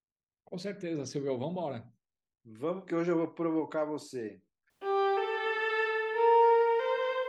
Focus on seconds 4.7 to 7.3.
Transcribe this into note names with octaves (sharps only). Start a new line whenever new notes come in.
G4
A4
A#4
C5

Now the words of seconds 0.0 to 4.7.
Com certeza, Silvio. Vamos embora. Vamos que hoje eu vou provocar você.